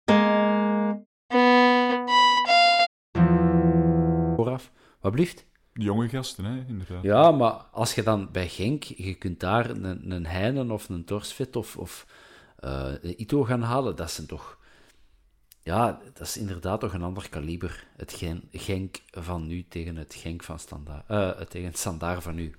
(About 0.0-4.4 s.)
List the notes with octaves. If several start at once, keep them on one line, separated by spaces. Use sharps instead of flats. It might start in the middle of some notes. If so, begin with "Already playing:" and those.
G#3 A#3 D#5
B3
B5
F5
E2 E3 F3